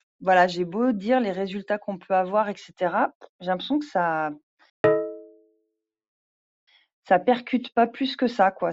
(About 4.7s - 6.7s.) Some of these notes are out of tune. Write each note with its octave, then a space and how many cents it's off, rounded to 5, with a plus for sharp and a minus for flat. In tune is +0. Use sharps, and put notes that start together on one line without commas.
E4 +0 A4 -20 D#5 +0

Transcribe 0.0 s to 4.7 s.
voilà, j'ai beau dire les résultats qu'on peut avoir, etc. J'ai l'impression que ça,